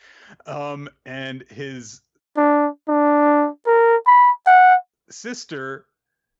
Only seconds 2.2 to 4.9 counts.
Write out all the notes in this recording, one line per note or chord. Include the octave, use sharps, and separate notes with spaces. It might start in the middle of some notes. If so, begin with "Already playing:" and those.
D4
D4
A#4
B5
F#5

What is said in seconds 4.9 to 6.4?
sister